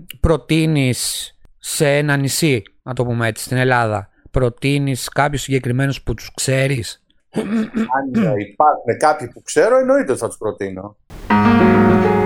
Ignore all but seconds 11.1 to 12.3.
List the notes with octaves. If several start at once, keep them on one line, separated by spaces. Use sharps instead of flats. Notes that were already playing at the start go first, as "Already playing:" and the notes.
G#2
A#3
F#3
G#2
F#3
G#4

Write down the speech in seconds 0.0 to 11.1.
προτείνεις σε ένα νησί, να το πούμε έτσι, στην Ελλάδα, προτείνεις κάποιους συγκεκριμένους που τους ξέρεις; Αν υπάρχουν κάποιοι που ξέρω, εννοείται ότι θα τους προτείνω.